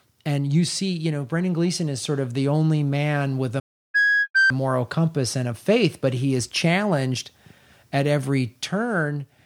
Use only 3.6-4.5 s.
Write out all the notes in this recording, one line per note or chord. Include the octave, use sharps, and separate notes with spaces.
G#6
G6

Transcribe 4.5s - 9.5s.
moral compass and a faith but he is challenged at every turn.